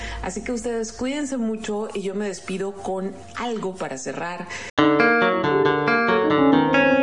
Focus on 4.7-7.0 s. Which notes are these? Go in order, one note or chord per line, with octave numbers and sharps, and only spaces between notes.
D3 D#4
A#3
F#3
E4
D3 A4
G4
G#4
D3 A#4
A#3
F#3 A4
D#4
D3
C#4
D#3 B3
C4
C#4
C4